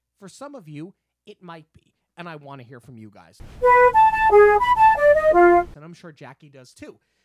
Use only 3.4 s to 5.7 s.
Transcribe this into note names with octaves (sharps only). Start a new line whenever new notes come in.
B4
A5
A5
G#4
B5
A5
D5
D#5
F4